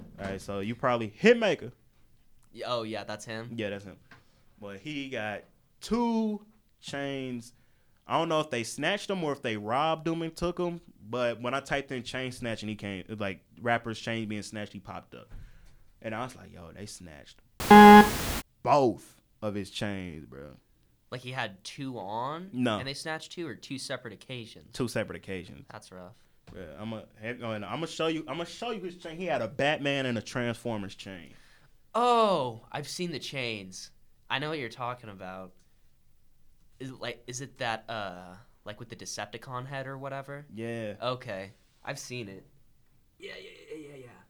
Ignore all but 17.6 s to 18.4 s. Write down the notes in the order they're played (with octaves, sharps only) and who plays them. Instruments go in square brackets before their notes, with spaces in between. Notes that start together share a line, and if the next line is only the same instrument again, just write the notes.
[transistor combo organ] G#3